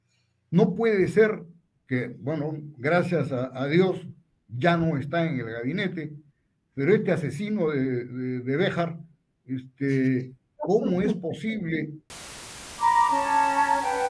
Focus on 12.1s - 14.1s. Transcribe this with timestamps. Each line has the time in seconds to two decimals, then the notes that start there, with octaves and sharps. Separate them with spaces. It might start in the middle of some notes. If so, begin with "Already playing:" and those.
12.80 A#5 B5 D6
13.10 C#4 A5 A#5
13.82 B4 F#5 G5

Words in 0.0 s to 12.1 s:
No puede ser que, bueno, gracias a, Dios ya no está en el gabinete, pero este asesino de, de, de Béjar, este, ¿cómo es posible